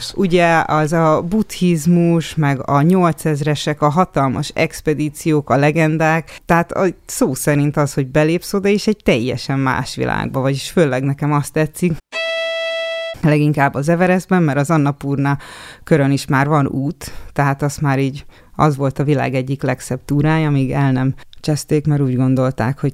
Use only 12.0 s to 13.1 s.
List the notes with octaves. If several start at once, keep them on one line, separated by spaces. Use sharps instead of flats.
E5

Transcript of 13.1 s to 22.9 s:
leginkább az Everestben, mert az Annapurna körön is már van út, tehát az már így az volt a világ egyik legszebb túrája, amíg el nem cseszték, mert úgy gondolták, hogy